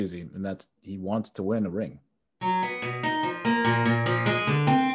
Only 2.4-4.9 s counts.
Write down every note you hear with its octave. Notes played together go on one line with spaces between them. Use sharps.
F#3
B3
B2
D#4
F3
A#3
A#2
A#2
F3
G#3
D3
C4